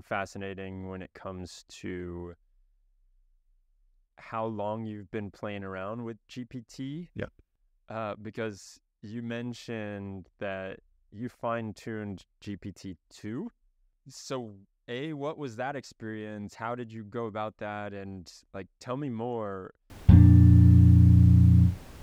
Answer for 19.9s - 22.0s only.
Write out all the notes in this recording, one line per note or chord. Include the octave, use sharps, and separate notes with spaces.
F2 A#2 D4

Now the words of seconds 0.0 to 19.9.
fascinating when it comes to how long you've been playing around with GPT. Yeah. Uh, because you mentioned that you fine tuned GPT 2. So, A, what was that experience? How did you go about that? And like, tell me more.